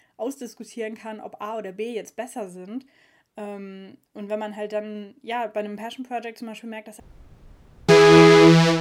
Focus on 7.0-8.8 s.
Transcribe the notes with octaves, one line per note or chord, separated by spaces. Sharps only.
E3 E4 G#4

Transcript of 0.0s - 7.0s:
ausdiskutieren kann, ob A oder B jetzt besser sind. Ähm, und wenn man halt dann, ja, bei einem Passion Project zum Beispiel merkt, dass